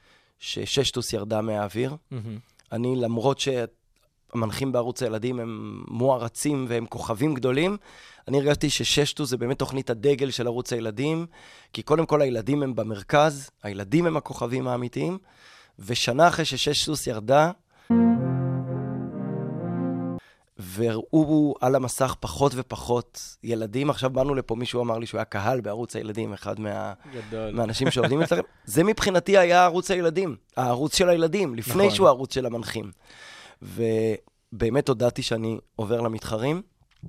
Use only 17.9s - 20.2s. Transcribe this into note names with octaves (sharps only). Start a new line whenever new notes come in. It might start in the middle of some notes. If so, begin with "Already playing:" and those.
Already playing: G2 F3 A#3
F2 C3 F3
F2 C3 F3 G#3
C3 D#3 G3 A#3
A#2 F3 C4